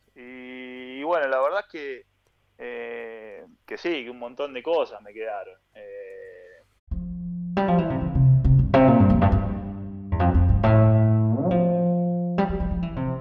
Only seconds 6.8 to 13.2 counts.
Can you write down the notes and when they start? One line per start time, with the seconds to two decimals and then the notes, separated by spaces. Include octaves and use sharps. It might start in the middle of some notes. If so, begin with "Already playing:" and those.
6.91 F3
7.57 G3
7.68 F3
7.78 E3
7.90 C3
8.01 D3
8.15 C3
8.44 C3
8.59 G2
8.74 C3
8.88 A#2
9.00 G2
9.10 F2
9.21 G2
9.32 G2
10.12 E2
10.20 F2
10.34 F2
10.49 G2
10.63 A2
11.45 G3
11.51 F3
12.38 G3
12.49 F3
12.60 F3
12.71 F3
12.82 E3
12.96 C3